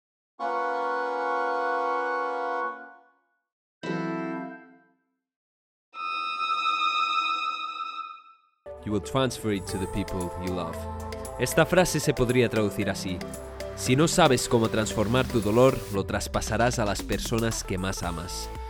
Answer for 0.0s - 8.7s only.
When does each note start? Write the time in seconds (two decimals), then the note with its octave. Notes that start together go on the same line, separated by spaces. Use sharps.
0.40 A#3 C#4 F4 B4 F#5 C#6
3.83 E3 F#3 C4 E4 F#4 A4 F5 G6
5.97 D#6 E6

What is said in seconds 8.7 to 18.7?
you will transfer it to the people you love. Esta frase se podría traducir así. Si no sabes cómo transformar tu dolor, lo traspasarás a las personas que más amas.